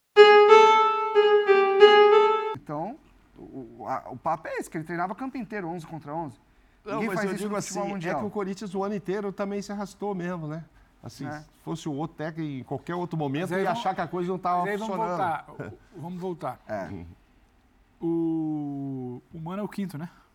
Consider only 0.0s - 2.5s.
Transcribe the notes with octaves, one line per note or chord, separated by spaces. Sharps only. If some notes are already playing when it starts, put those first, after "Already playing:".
G#4
A4
G#4
G4
G#4
A4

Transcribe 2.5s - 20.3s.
Então, o, a- o papo é esse, que ele treinava campo inteiro, 11 contra 11. Não, Ninguém mas faz eu isso digo no assim, é mundial. que o Corinthians o ano inteiro também se arrastou mesmo, né? Assim, É. se fosse o outro técnico em qualquer outro momento, ia vamos- achar que a coisa não estava aí vamos funcionando. voltar. O- Vamos voltar. É, O, o Mano é o quinto, né?